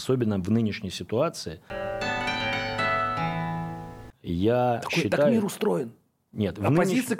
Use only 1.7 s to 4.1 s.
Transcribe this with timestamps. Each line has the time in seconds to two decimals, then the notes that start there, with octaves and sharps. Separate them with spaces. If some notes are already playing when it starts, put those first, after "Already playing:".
Already playing: A2 G3
2.01 B3 A5
2.21 F#5
2.27 G5
2.40 A2
2.53 F#5
2.78 B3 E5
3.17 E3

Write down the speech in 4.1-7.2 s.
Я так, считаю... Так мир устроен. Нет. Оппозиция нынеш...